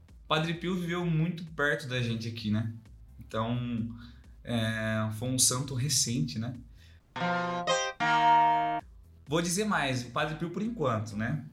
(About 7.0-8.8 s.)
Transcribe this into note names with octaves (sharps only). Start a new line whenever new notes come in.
B2 F3
G4 C5 D#5
D#3 A#3